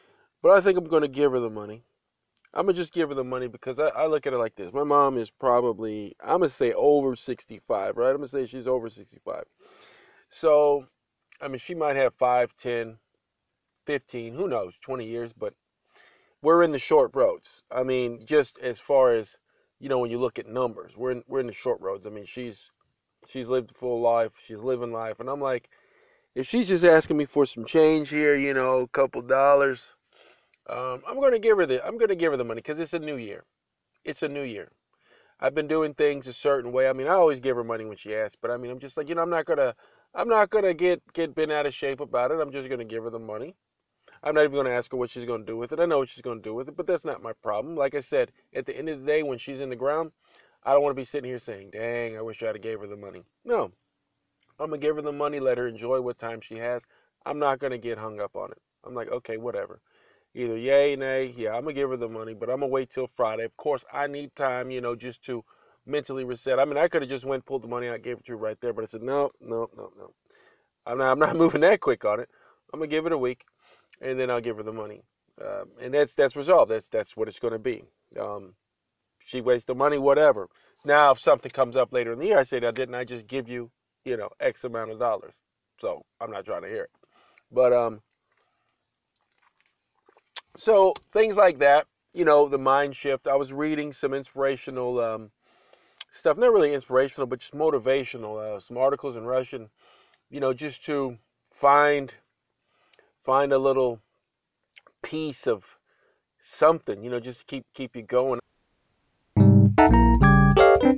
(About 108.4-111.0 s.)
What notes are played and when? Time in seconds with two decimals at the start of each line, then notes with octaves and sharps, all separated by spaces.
109.37 G#2 C3 G3
109.78 D#4 A4 E5 F#5 A5 A#5
109.89 A#1 A#3 E4 A#5
110.20 G#1 C#3 G3 G5 D6 G#6
110.57 G4 A4 B4 C#5 D#5 F5
110.81 C4 D4 B4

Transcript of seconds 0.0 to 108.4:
But I think I'm going to give her the money. I'm gonna just give her the money because I, I, look at it like this. My mom is probably I'm gonna say over 65, right? I'm gonna say she's over 65. So, I mean, she might have 5, 10, 15, who knows, 20 years, but we're in the short roads. I mean, just as far as you know, when you look at numbers, we're in we're in the short roads. I mean, she's she's lived a full life, she's living life, and I'm like, if she's just asking me for some change here, you know, a couple dollars um, I'm to give her the I'm to give her the money because it's a new year. It's a new year. I've been doing things a certain way. I mean, I always give her money when she asks, but I mean, I'm just like you know, I'm not gonna I'm not gonna get get bent out of shape about it. I'm just gonna give her the money. I'm not even gonna ask her what she's gonna do with it. I know what she's gonna do with it, but that's not my problem. Like I said, at the end of the day, when she's in the ground, I don't want to be sitting here saying, "Dang, I wish I had gave her the money." No, I'm gonna give her the money. Let her enjoy what time she has. I'm not gonna get hung up on it. I'm like, okay, whatever either yay, nay, yeah, I'm gonna give her the money, but I'm gonna wait till Friday. Of course, I need time, you know, just to mentally reset. I mean, I could have just went pulled the money out, gave it to right there, but I said no, no, no, no. I'm not, I'm not moving that quick on it. I'm gonna give it a week, and then I'll give her the money, um, and that's that's resolved. That's that's what it's gonna be. Um, she wastes the money, whatever. Now, if something comes up later in the year, I say, now didn't I just give you, you know, X amount of dollars? So I'm not trying to hear it, but um, so things like that, you know, the mind shift. I was reading some inspirational um, stuff, not really inspirational, but just motivational. Uh, some articles in Russian, you know, just to find find a little piece of something, you know, just keep keep you going.